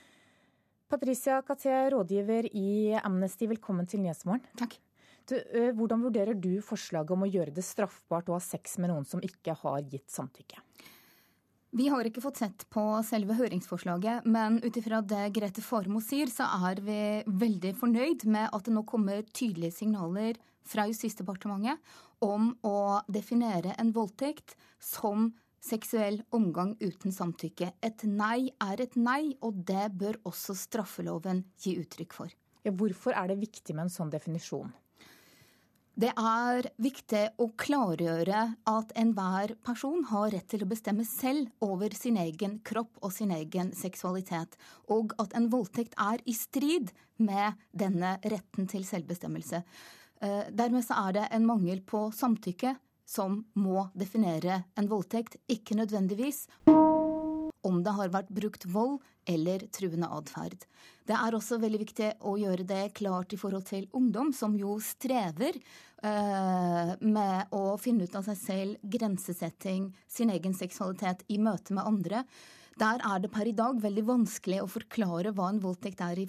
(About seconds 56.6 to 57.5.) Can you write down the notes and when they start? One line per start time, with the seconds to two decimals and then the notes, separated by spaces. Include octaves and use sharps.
56.67 D#4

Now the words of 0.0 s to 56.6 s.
Patricia Caté, rådgiver i Amnesty, velkommen til Nyhetsmorgen. Takk. Du, eh, hvordan vurderer du forslaget om å gjøre det straffbart å ha sex med noen som ikke har gitt samtykke? Vi har ikke fått sett på selve høringsforslaget, men ut ifra det Grete Farmo sier, så er vi veldig fornøyd med at det nå kommer tydelige signaler fra Justisdepartementet om å definere en voldtekt som seksuell omgang uten samtykke. Et nei er et nei, og det bør også straffeloven gi uttrykk for. Ja, hvorfor er det viktig med en sånn definisjon? Det er viktig å klargjøre at enhver person har rett til å bestemme selv over sin egen kropp og sin egen seksualitet, og at en voldtekt er i strid med denne retten til selvbestemmelse. Dermed dermed er det en mangel på samtykke som må definere en voldtekt, ikke nødvendigvis